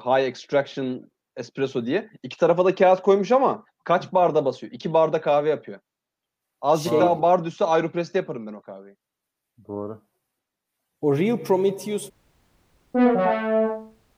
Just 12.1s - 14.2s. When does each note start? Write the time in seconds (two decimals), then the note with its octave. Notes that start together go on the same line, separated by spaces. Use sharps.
12.94 B3
13.04 A#3
13.15 F#3
13.25 A3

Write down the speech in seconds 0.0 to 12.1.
High extraction espresso diye. İki tarafa da kağıt koymuş ama kaç barda basıyor? İki barda kahve yapıyor. Azıcık Şey- daha bar düşse Aeropress'te yaparım ben o kahveyi. Doğru. O Real Prometheus